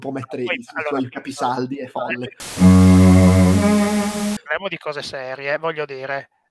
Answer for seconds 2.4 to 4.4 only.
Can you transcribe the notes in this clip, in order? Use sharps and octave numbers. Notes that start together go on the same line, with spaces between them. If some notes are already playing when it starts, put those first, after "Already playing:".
F#2
G#3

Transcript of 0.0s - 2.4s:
può mettere i, allora, suoi capisaldi è folle.